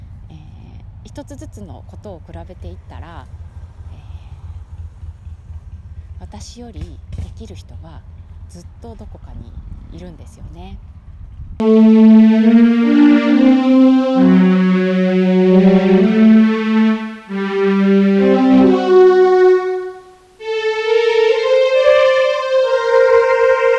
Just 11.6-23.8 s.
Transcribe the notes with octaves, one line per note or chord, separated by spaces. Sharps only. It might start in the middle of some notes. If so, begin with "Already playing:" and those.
Already playing: A3
A3
A#3
D4
C4
F#3
F#3
F#3
G3
A3
G3
C4
F#4
A4
A#4
C5
D5
C5
A#4